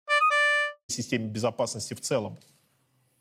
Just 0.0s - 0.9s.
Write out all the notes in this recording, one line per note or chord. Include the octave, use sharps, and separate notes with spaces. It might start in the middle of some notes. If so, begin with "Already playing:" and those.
D5
D#6
D5